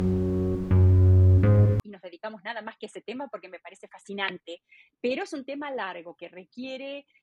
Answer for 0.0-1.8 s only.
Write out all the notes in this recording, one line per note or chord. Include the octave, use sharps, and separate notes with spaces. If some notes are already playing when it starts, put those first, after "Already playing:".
Already playing: F#2
F#2
G#2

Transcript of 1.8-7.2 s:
y nos dedicamos nada más que a ese tema porque me parece fascinante, pero es un tema largo que requiere,